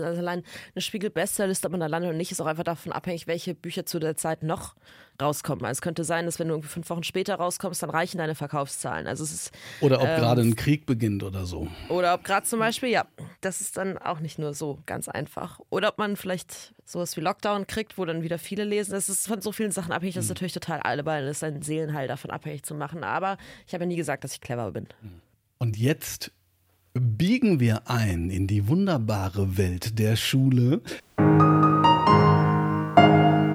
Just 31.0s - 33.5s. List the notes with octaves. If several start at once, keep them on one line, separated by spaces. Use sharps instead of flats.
G#2 D#3 G#3
D#6
D#6
A#5
G#2 D#3 G#3 C6
G#2 D#3 G#3 F5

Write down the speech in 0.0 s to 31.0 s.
Also allein eine Spiegel-Bestsellerliste, ob man da landet und nicht, ist auch einfach davon abhängig, welche Bücher zu der Zeit noch rauskommen. Also es könnte sein, dass wenn du irgendwie fünf Wochen später rauskommst, dann reichen deine Verkaufszahlen. Also es ist, oder ob ähm, gerade ein Krieg beginnt oder so. Oder ob gerade zum Beispiel, ja, das ist dann auch nicht nur so ganz einfach. Oder ob man vielleicht sowas wie Lockdown kriegt, wo dann wieder viele lesen. Das ist von so vielen Sachen abhängig, das ist mhm. natürlich total albern, ist ein Seelenheil davon abhängig zu machen. Aber ich habe ja nie gesagt, dass ich clever bin. Und jetzt biegen wir ein in die wunderbare Welt der Schule.